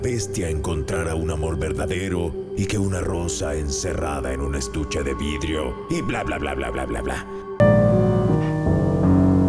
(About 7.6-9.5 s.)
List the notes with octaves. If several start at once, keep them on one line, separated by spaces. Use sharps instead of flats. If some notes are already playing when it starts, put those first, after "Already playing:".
Already playing: A#1 G#2 D#3 D5
F#3
D#3
F#1
F#2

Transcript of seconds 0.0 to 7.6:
bestia encontrara un amor verdadero y que una rosa encerrada en un estuche de vidrio y bla bla bla bla bla bla bla.